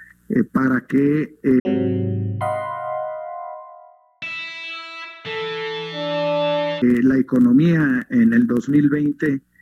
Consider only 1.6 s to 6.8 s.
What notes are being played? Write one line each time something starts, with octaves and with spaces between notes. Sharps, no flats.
G#2 C3 F#3
D#5 F5 F#5 B5 C6
E4
E3 A4
D4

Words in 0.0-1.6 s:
eh, para que